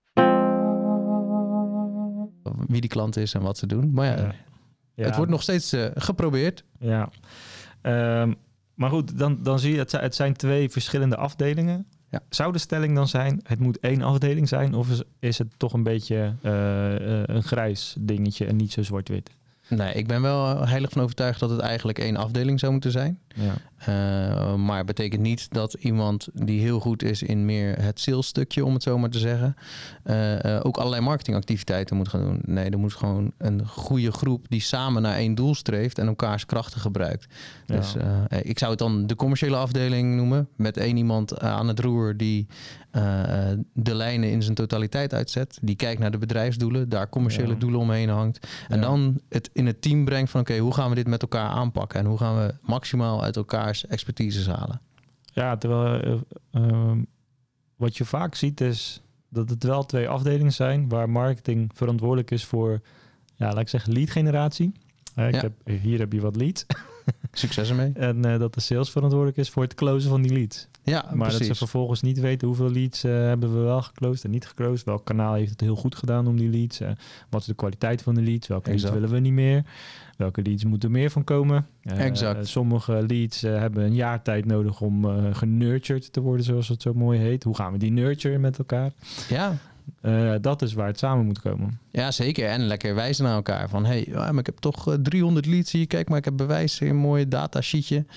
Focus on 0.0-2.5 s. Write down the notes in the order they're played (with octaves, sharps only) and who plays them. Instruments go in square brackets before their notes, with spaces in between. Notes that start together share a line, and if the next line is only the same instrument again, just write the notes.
[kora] F3 C4 [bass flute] G#3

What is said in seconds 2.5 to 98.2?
wie die klant is en wat ze doen. Maar ja, ja. Het wordt nog steeds geprobeerd. Ja, um, maar goed, dan, dan zie je, het, het zijn twee verschillende afdelingen. Ja. Zou de stelling dan zijn, het moet één afdeling zijn? Of is, is het toch een beetje uh, een grijs dingetje en niet zo zwart-wit? Nee, ik ben wel heilig van overtuigd dat het eigenlijk één afdeling zou moeten zijn. Ja. Uh, maar betekent niet dat iemand die heel goed is in meer het salesstukje, om het zo maar te zeggen, uh, uh, ook allerlei marketingactiviteiten moet gaan doen. Nee, er moet gewoon een goede groep die samen naar één doel streeft en elkaars krachten gebruikt. Ja. Dus ik zou het dan de commerciële afdeling noemen, met één iemand aan het roer die de lijnen in zijn totaliteit uitzet, die kijkt naar de bedrijfsdoelen, daar commerciële ja. doelen omheen hangt. En dan het in het team brengt van oké, hoe gaan we dit met elkaar aanpakken en hoe gaan we maximaal uit elkaars expertise halen. Ja, terwijl uh, wat je vaak ziet is dat het wel twee afdelingen zijn waar marketing verantwoordelijk is voor, ja, laat ik zeggen, lead generatie. Uh, ik ja. heb, hier heb je wat leads. Succes ermee. en uh, dat de sales verantwoordelijk is voor het closen van die leads. Ja, maar dat ze vervolgens niet weten hoeveel leads eh, hebben we wel geclosed en niet geclosed. Welk kanaal heeft het heel goed gedaan om die leads? Eh, wat is de kwaliteit van de leads? Welke leads willen we niet meer? Welke leads moeten er meer van komen? Eh, Exact. Sommige leads hebben een jaar tijd nodig om genurtured te worden, zoals het zo mooi heet. Hoe gaan we die nurturen met elkaar? Ja, Eh, dat is waar het samen moet komen. Ja, zeker. En lekker wijzen naar elkaar. Van, hey, ja, maar ik heb toch eh, 300 leads hier. Kijk maar, ik heb bewijs een mooi datasheetje.